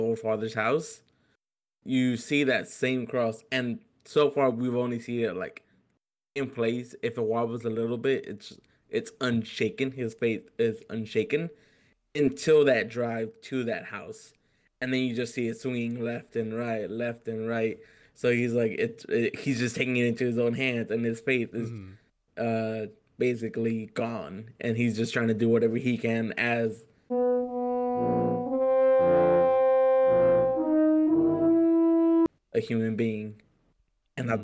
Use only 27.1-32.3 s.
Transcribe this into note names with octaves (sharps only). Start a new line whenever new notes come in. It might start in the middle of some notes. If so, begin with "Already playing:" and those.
Already playing: B3
B3
A#1 A#2 F3
C4
F2 D3 F3
B1 A#2 F3
D#4
G1 G2 D#3 E4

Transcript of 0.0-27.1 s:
old father's house, you see that same cross. And so far, we've only seen it like in place. If it wobbles a little bit, it's it's unshaken. His faith is unshaken until that drive to that house, and then you just see it swinging left and right, left and right. So he's like, it's it, he's just taking it into his own hands, and his faith is Mhm. uh basically gone and he's just trying to do whatever he can as